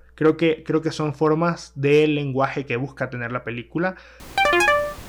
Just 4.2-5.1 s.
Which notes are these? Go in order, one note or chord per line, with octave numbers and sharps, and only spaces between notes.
G5
D5
F4
G#5
D5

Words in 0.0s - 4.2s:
Creo que, creo que son formas del lenguaje que busca tener la película